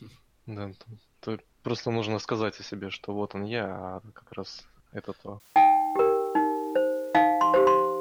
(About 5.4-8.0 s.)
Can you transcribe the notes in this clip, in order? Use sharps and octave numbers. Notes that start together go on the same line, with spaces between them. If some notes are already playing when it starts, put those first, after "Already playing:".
D#4 G5
G4 A#4
D#4
C5
D#4 F5
C6
G4 C5
C6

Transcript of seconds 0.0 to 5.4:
Да, то просто нужно сказать о себе, что вот он я, а как раз это то,